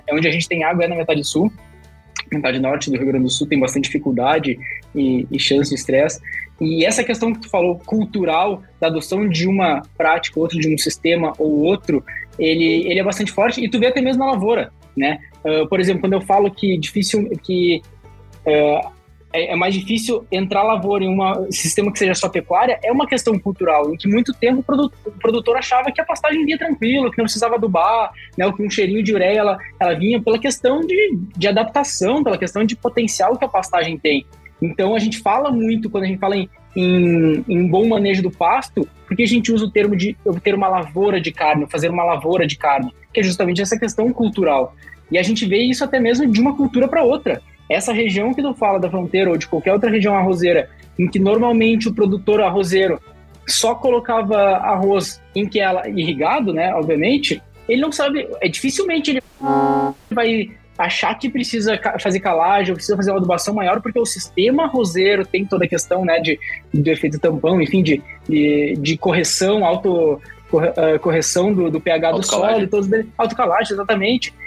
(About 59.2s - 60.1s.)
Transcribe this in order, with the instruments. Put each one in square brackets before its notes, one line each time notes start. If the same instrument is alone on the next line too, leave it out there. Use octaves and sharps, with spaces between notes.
[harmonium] C#3 C4 C#4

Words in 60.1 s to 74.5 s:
vai achar que precisa fazer calagem ou precisa fazer uma adubação maior, porque o sistema arrozeiro tem toda a questão, né, de, do efeito tampão, enfim, de, de, de correção, auto eh, correção do, do pH do solo, todos autocalagem, exatamente.